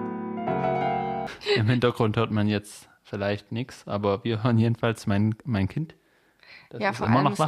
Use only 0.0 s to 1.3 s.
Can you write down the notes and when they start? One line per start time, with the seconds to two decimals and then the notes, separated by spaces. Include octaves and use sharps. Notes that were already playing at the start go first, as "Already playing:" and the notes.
Already playing: A2 F#3 B3
0.37 F5
0.47 D2 C#3 F#3 A#3 E5 F#5
0.64 E5 F#5
0.75 F#5
0.81 F5 G5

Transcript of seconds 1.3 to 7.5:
im Hintergrund hört man jetzt vielleicht nichts, aber wir hören jedenfalls mein, mein Kind. Das ja, ist vor immer allem noch ist wach.